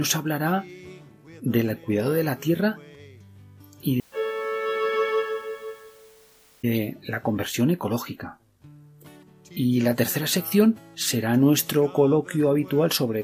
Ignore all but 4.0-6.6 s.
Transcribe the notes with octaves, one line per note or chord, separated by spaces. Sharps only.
A4 C#5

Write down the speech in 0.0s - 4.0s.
nos hablará del cuidado de la tierra y